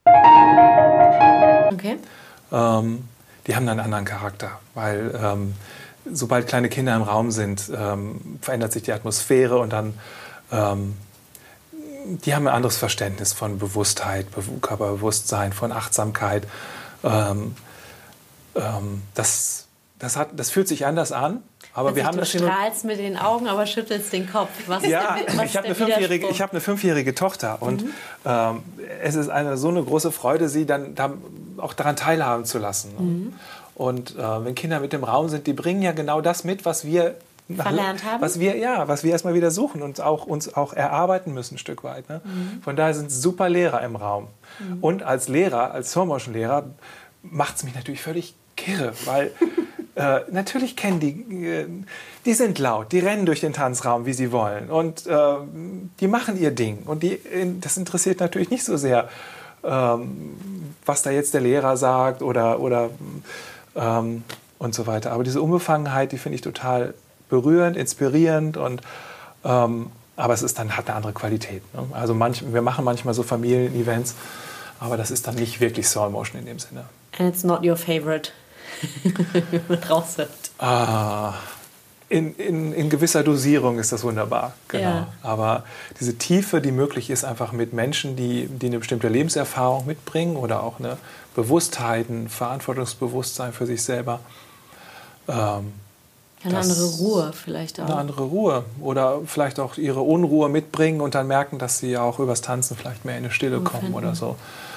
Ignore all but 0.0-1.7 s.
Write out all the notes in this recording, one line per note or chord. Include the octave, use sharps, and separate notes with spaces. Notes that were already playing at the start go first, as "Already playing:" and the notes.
F5
G#5
A#5
G#5
G#5
F5
D#5
F5
G#5
D#5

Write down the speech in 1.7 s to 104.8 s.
Okay. Ähm, die haben dann einen anderen Charakter, weil ähm, sobald kleine Kinder im Raum sind, ähm, verändert sich die Atmosphäre und dann ähm, die haben ein anderes Verständnis von Bewusstheit, Körperbewusstsein, von Achtsamkeit. Ähm, ähm, das, das, hat, das fühlt sich anders an. Aber wir haben du das strahlst mit den Augen, aber schüttelst den Kopf. Was ja, der, ich habe eine, fünfjährige, hab eine fünfjährige Tochter und mhm. ähm, es ist eine, so eine große Freude, sie dann, dann auch daran teilhaben zu lassen. Mhm. Und äh, wenn Kinder mit im Raum sind, die bringen ja genau das mit, was wir Verlernt haben? Was wir, ja, was wir erstmal wieder suchen und auch, uns auch erarbeiten müssen, ein Stück weit. Ne? Mhm. Von daher sind super Lehrer im Raum. Und als Lehrer, als Slow-Motion-Lehrer, macht es mich natürlich völlig kirre, weil äh, natürlich kennen die, äh, die sind laut, die rennen durch den Tanzraum, wie sie wollen und äh, die machen ihr Ding. Und die, das interessiert natürlich nicht so sehr, ähm, was da jetzt der Lehrer sagt oder, oder ähm, und so weiter. Aber diese Unbefangenheit, die finde ich total berührend, inspirierend und ähm, aber es ist dann hat eine andere Qualität. Ne? Also manch, wir machen manchmal so Familienevents, aber das ist dann nicht wirklich Soul Motion in dem Sinne. And it's not your favorite. Wie man raushört. Ah, in, in, in gewisser Dosierung ist das wunderbar, genau. Ja. Aber diese Tiefe, die möglich ist, einfach mit Menschen, die, die eine bestimmte Lebenserfahrung mitbringen oder auch eine Bewusstheit, ein Verantwortungsbewusstsein für sich selber. Ähm, Eine Das- andere Ruhe vielleicht auch. eine andere Ruhe oder vielleicht auch ihre Unruhe mitbringen und dann merken, dass sie auch übers Tanzen vielleicht mehr in eine Stille kommen oder so.